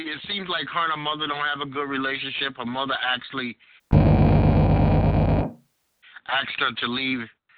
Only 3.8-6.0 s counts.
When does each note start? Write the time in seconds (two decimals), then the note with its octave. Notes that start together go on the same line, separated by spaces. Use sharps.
3.93 G1 D#2 A2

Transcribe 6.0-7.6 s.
asked her to leave